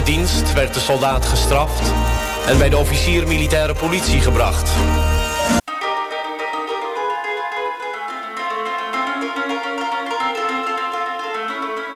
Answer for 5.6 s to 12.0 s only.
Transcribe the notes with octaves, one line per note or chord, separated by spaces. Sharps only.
D#4
G4 A#4 D#5
D#4
G4 A#4 D#5
D#4
G4 A#4 D#5
D#4
G4 A#4 D#5
F4
G#4 B4
F4
G#4 B4
F4
G#4 B4
F4
G#4 B4
A3
C4 F4
A3
C4 F4
A3
C4 F4
A3
C4 F4
C#4
F4 A#4
C#4
F4 A#4
C#4
F4 A#4
C#4
F4 A#4
C4
F4 A4
C4
F4 A4
C4
F4 A4
C4
F4 A4
A3
C#4 E4
A3
C#4 E4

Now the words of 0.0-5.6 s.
dienst werd de soldaat gestraft en bij de officier militaire politie gebracht.